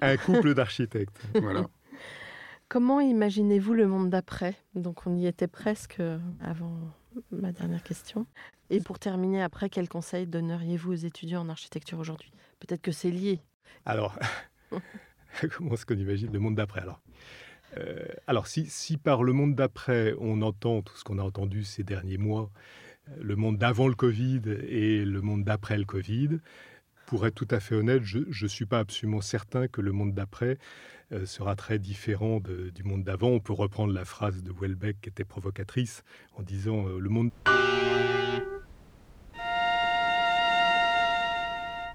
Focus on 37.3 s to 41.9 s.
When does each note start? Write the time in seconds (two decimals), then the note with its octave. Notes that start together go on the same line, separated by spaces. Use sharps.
37.46 A#2 F#4 G4 D#5 D6 F#6
39.39 F5 A#5